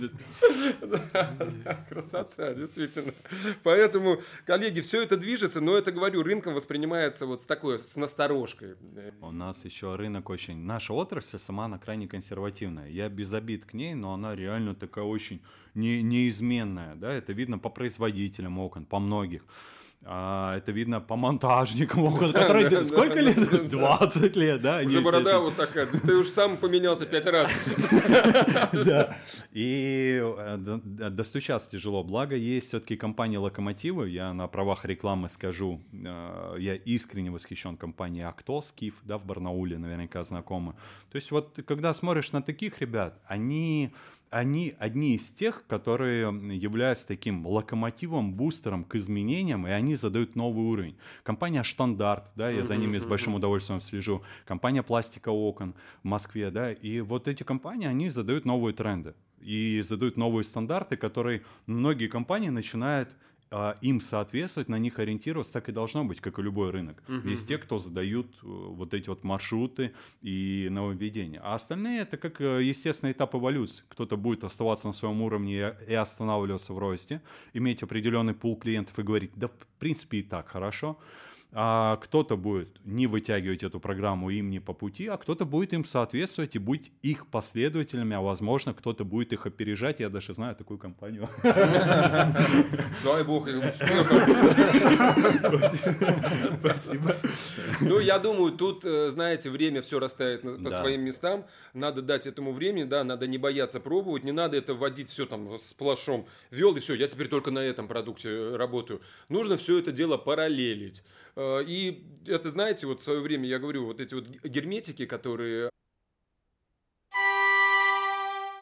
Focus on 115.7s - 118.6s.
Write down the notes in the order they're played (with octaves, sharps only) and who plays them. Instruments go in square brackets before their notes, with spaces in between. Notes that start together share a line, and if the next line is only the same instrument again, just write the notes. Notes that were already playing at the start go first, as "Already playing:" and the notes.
[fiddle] G4 [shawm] B5